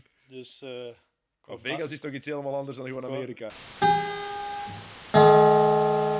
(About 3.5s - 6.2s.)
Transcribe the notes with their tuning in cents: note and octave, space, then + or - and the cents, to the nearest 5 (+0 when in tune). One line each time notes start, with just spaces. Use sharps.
G#4 -35 G5 +0
D#3 -25 G#3 +40